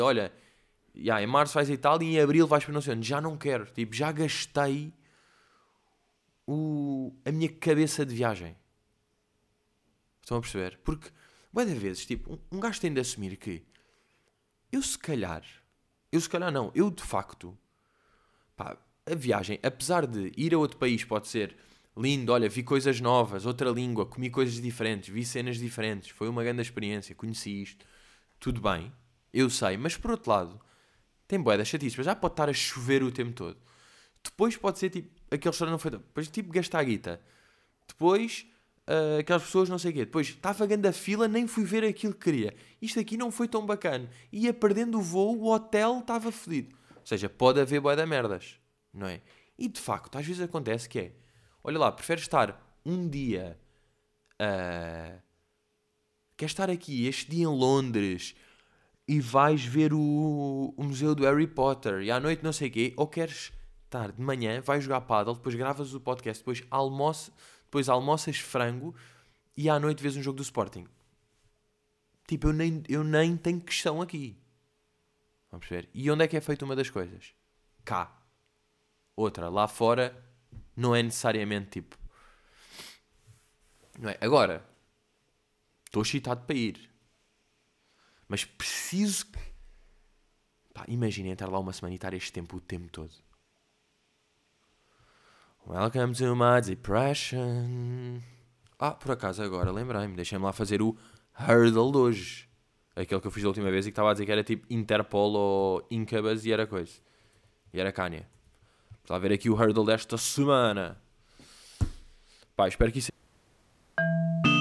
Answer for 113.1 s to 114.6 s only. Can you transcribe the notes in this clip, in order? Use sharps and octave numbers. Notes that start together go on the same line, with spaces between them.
E3
C#3 A#3 D4 D#6 E7 G7